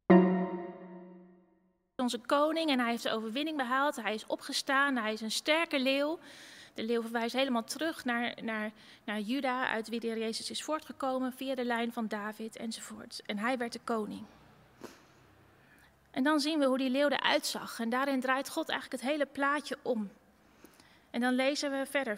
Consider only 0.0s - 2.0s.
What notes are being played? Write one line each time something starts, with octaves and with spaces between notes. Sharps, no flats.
F#3 E4 F4 A#5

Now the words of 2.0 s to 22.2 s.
onze koning en hij heeft de overwinning behaald. Hij is opgestaan, hij is een sterke leeuw. De leeuw verwijst helemaal terug naar, naar, naar Juda, uit wie de Jezus is voortgekomen, via de lijn van David enzovoort. En hij werd de koning. En dan zien we hoe die leeuw eruit zag. En daarin draait God eigenlijk het hele plaatje om. En dan lezen we verder